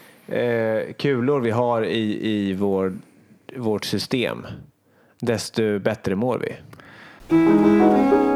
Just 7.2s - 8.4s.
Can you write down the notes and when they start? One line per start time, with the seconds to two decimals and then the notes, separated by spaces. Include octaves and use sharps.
7.31 E3 E4
7.46 G#3 D#4
7.63 G#3 E4
7.79 D#4 F#4 B4 D#5
7.95 B3 C#4
8.11 D#4 G#4